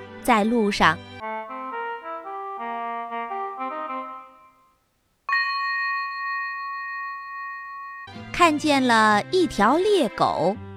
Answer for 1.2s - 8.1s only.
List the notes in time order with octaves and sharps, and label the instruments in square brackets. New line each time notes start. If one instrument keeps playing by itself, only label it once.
[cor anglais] A3
C4
A#4
E4
G4
A#3
A#3
G4
C4
D#4
C4
[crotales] C#6 A#6